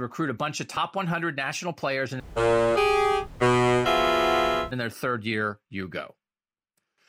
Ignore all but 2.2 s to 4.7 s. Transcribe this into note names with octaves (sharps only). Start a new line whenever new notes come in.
A#2
G4 G#4
B2
F3 B3 F4 F#4 G#4 E5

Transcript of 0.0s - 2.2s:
recruit a bunch of top 100 national players, and